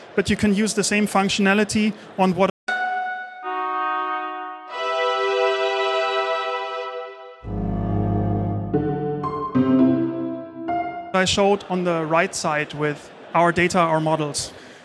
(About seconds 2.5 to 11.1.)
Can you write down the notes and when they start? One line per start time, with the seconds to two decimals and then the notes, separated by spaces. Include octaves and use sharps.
2.68 F#5
3.44 D#4 F#4
4.72 G4 B4 E5
7.45 G#1 F3
8.73 D3
9.23 C6
9.55 C3
9.79 E4
10.68 F5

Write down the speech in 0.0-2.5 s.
but you can use the same functionality on what